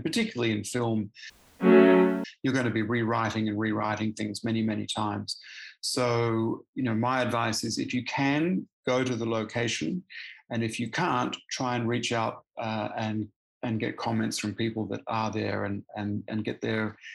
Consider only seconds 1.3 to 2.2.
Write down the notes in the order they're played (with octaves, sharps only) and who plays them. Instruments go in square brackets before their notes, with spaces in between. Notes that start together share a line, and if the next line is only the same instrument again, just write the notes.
[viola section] F#3 A3 C#4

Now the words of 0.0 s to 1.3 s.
particularly in film